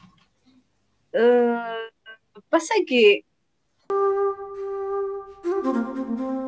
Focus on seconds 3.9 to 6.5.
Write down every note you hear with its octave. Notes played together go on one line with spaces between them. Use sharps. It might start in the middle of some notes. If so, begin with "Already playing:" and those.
Already playing: G4
G4
F4
G4
C4
A#3
C4
C4
A#3
C4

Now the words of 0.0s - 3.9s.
Eh, pasa que